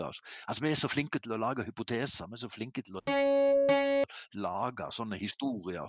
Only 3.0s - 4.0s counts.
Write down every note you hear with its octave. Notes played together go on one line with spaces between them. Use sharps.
C#4
C#4